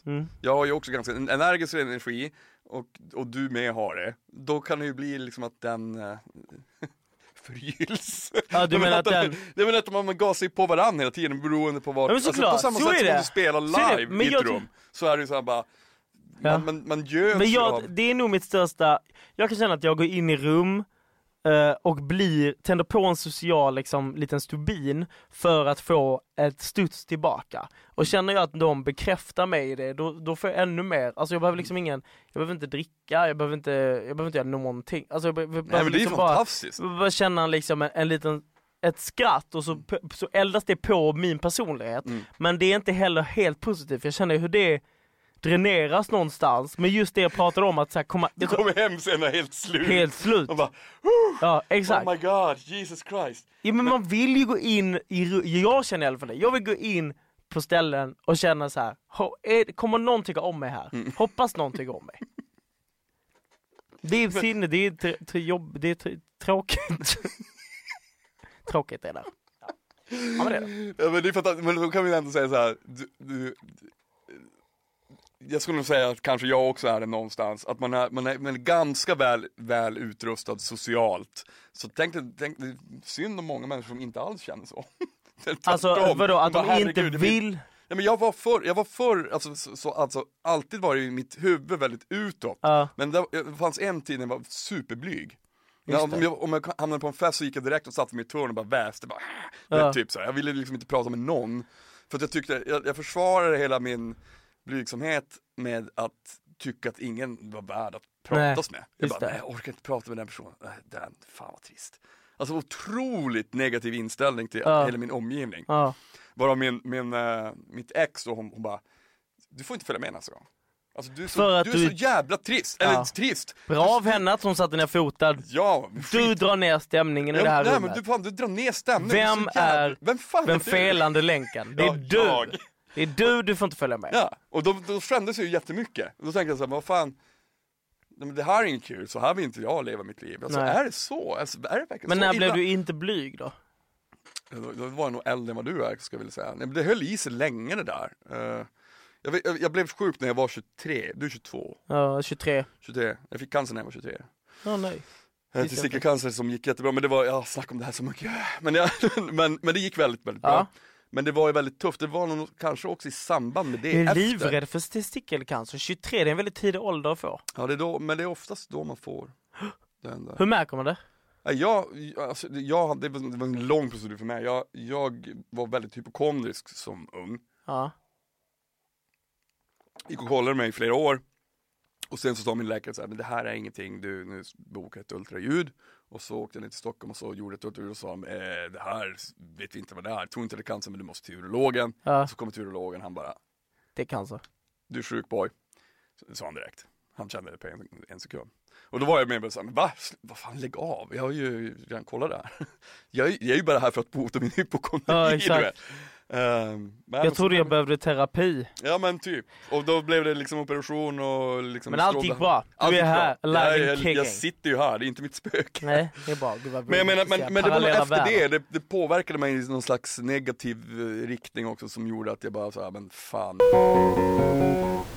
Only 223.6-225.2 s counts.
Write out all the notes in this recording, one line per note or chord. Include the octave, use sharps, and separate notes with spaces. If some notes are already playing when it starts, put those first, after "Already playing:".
Already playing: B4
F#3
F#2
F#2
C#3
F#3
F#2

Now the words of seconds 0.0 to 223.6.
Mm. Jag har ju också ganska en energisk energi och, och du med har det. Då kan det ju bli liksom att den eh, förgylls. Ja, du menar att den- Jag menar att man gasar på varandra hela tiden beroende på vad, Ja, men såklart, på samma så sätt som om du spelar live i ett rum. Så är det ju såhär bara, Ja. man, man, man göds Men jag, av, det är nog mitt största, jag kan känna att jag går in i rum eh, och blir, tänder på en social liksom liten stubin för att få ett studs tillbaka. Och känner jag att de bekräftar mig i det, då, då får jag ännu mer, alltså jag behöver liksom ingen, jag behöver inte dricka, jag behöver inte, jag behöver inte göra någonting. Alltså jag be- be- Nej behöver men det är liksom bara, fantastiskt. bara känna liksom en, en liten ett skratt och så, så eldas det på min personlighet. Mm. Men det är inte heller helt positivt, jag känner hur det dräneras någonstans. Men just det jag pratade om att så här, komma, Du kommer hem sen helt slut. helt slut. Och bara, Ja exakt. oh my god, Jesus Christ. Ja, men man vill ju gå in i, jag känner i alla fall det, jag vill gå in på ställen och känna så här. "Ho- är, kommer någon tycka om mig här? Mm. Hoppas någon tycker om mig. Det är sinne, det är tr- tr- jobb, det är tr- tråkigt. tråkigt är det. Ja. ja men det är det. Ja, men, det är fantastiskt. men då kan vi ändå säga så här. Du, du, jag skulle nog säga att kanske jag också är det någonstans, att man är, man är, man är ganska väl, väl utrustad socialt. Så tänk, tänk synd om många människor som inte alls känner så. Alltså vadå, att de inte vill-? Ja, men jag var förr, jag var förr, alltså, så, så, alltså alltid var det i mitt huvud väldigt utåt. Ja. Men det, det fanns en tid när jag var superblyg. Ja, om, jag, om jag hamnade på en fest så gick jag direkt och satte mig i ett hörn och bara väste. Bara, ja. typ så här. Jag ville liksom inte prata med någon. För att jag tyckte, jag, jag försvarade hela min blygsamhet med att tycka att ingen var värd att pratas med. Jag bara, nej, jag orkar inte prata med den personen. Nej, Den, fan vad trist. Alltså otroligt negativ inställning till Ja. hela min omgivning. Ja. Varav min, min, eh, mitt ex och hon, hon bara, du får inte följa med nästa gång. Alltså du är så, För att du är du- så jävla trist, Ja. eller trist. Bra av henne att hon satte ner foten. Ja, Du drar ner stämningen i det ja, här nej, rummet. men du, fan, du drar ner stämningen. Vem är Vem fan Den är felande länken. Det är Ja, du. jag. Det är du du får inte följa med. Ja, och då, då skämdes ju jättemycket. Då tänkte jag så här, vad fan, men det här är inget kul, så här vill inte jag leva mitt liv. Alltså, Nej. är det så? Alltså, är det verkligen Men så när blev illa? du inte blyg då? Då, då var jag nog äldre än vad du är, ska jag vilja säga. Nej, men det höll i sig länge det där. Eh, jag, jag, jag blev sjuk när jag var 23, du är 22. Ja, 23. 23, jag fick cancer när jag var 23. Ja, nej. Eh, Testikelcancer som gick jättebra, men det var, jag snackar om det här så mycket. Men, jag, men, men det gick väldigt, väldigt bra. Men det var ju väldigt tufft, det var nog kanske också i samband med det Jag är livrädd för testikelcancer. 23, det är en väldigt tidig ålder att få. Ja, det är då, men det är oftast då man får den där. Hur märker man det? Jag, alltså, jag, det, var, det var en lång procedur för mig. Jag, jag var väldigt hypokondrisk som ung. Ja. Gick och kollade mig i flera år. Och sen så sa min läkare så här, men det här är ingenting, du nu boka ett ultraljud. Och så åkte jag ner till Stockholm och så gjorde ett ultraljud och sa, eh, det här vet vi inte vad det är, tror inte det är cancer men du måste till urologen. Ja. Så kommer till urologen, han bara, Det är cancer. du är sjuk boy. Så sa han direkt. Han kände det på en, en sekund. Och då var jag med och såhär, va? Vad fan lägg av, jag har ju redan kollat det här. Jag, är- jag är ju bara här för att bota min hypokondri. Ja, exakt. Men Jag så- trodde jag behövde terapi. Ja men typ, och då blev det liksom operation och liksom Men allt gick bra. Du Allt är här, bra. alive jag, jag, kicking. jag sitter ju här, det är inte mitt spöke. Nej, det är bra. Gud, vad Men jag menar, men, men det var efter det, det, det påverkade mig i någon slags negativ eh, riktning också som gjorde att jag bara sa, men fan